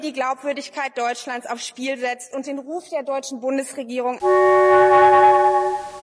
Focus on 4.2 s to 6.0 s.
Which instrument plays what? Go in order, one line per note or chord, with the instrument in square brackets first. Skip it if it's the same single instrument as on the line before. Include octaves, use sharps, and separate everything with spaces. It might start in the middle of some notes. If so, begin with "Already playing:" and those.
[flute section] F#4 D5 G#5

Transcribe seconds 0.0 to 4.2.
die Glaubwürdigkeit Deutschlands aufs Spiel setzt und den Ruf der deutschen Bundesregierung